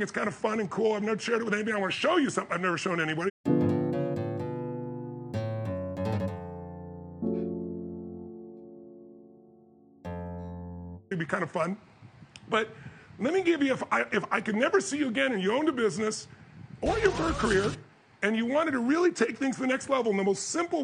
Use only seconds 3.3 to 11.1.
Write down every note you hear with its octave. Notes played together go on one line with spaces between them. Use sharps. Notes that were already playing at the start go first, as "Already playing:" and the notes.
B2 D3 F3 B3
G#2
A2
C#3
A2
B2
A2
F#2
F#2
A2
G#2
F#2
F2
F3 A3 C#4 F#4
F2